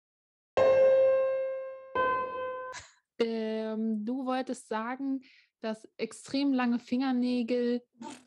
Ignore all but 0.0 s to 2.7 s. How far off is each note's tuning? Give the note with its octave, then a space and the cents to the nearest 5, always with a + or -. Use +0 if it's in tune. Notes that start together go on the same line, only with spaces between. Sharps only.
C5 +20
C5 -40